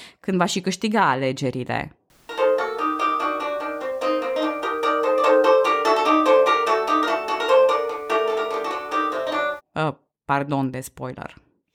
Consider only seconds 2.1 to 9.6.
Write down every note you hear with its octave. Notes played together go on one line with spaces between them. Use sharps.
A#4
D#3 A4 C5
A#3 F#4 A4
D#3 D#4 G4
D#3 D#4 G4
D#3 D4 F#4
G3 D4 F#4
D#3 D4
G3 C4
A#3 C4 D#4
A#3 C4
D#4
D#3 D4
D#3 G4 A#4
D#3 A#4 D5
D#3 A4 C5
D5
D#3 A4 C5
G3 A4 C5
D3 G4 A#4
A3 F#4 A4
A4
D3 D#4 G4
D3 A4 C5
D3 G4 A#4
A3 F#4 A4
D3 D#4 G4
A#4
A3 F#4 A4
D3 F#4 A4
A#4
D3 A4 C5
D3 A#4 D5
D3
A3 G4 A#4
D3 A4
G4 A#4
D3 G4
F#4 A4
D3
D#3 D#4 G4
C3 C4
D#4
F#3 D4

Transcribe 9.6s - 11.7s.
Uh, pardon de spoiler.